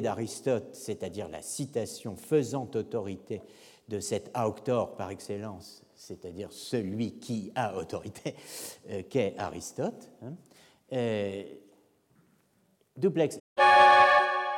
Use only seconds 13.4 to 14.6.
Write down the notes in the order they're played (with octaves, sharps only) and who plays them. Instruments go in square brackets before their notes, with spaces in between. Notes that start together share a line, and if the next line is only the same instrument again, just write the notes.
[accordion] F#4 C#5 D5 [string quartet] G#5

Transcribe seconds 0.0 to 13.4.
d'Aristote, c'est-à-dire la citation faisant autorité de cet auctor par excellence, c'est-à-dire celui qui a autorité, euh, qu'est Aristote. Hein. Euh, duplex